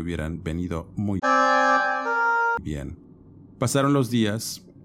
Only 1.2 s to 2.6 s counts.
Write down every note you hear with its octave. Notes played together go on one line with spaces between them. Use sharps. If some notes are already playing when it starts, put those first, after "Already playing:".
C4 D5 G5 G#5
A#4